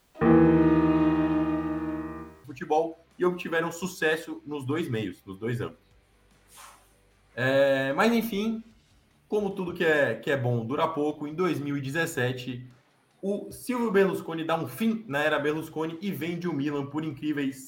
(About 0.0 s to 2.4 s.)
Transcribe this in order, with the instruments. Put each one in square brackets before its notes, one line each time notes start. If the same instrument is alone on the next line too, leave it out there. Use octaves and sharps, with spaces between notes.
[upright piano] D#2 E3 [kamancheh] D#4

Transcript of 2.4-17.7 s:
futebol, e obtiveram sucesso nos dois meios, nos dois âmbitos. É, mas, enfim, como tudo que é, que é bom dura pouco, em 2017, o Silvio Berlusconi dá um fim na era Berlusconi e vende o Milan por incríveis